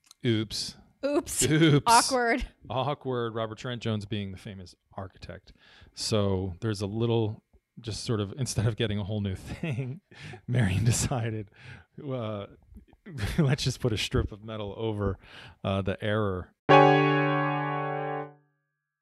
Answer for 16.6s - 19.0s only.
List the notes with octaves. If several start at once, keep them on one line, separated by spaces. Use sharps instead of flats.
D3 G4 C#5 F#5 G#5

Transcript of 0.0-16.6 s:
Oops. Oops. Oops. Awkward. Awkward. Robert Trent Jones being the famous architect. So there's a little, just sort of, instead of getting a whole new thing, Merion decided, uh, let's just put a strip of metal over uh, the error.